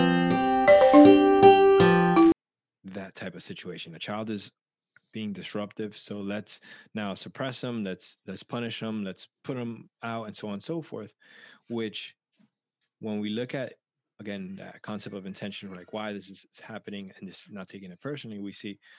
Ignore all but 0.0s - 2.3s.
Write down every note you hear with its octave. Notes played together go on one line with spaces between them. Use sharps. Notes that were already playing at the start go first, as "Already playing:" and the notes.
Already playing: F3 C4
G4
C4 D5
C5
D4 D5
G4
G4
F3
E4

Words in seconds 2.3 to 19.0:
that type of situation. A child is being disruptive so let's now suppress them let's let's punish them let's put them out and so on and so forth which when we look at again that concept of intention like why this is happening and this not taking it personally we see